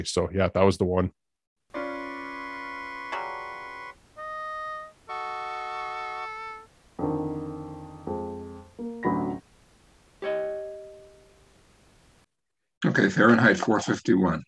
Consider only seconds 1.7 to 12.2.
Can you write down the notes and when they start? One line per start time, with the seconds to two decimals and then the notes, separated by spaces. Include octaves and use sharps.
1.74 C#4 F4 B4 D5 C6 C#6
3.12 C#3 F#3 G3
4.18 D#5
5.09 F#4 A4 D#5 C#6
6.99 F2 D3 D#3
8.07 F2 G#3
8.79 A#3
9.03 A1 D2 F#3 B5 A#6
10.22 G4 C#5 D#5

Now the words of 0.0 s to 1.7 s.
So yeah, that was the one.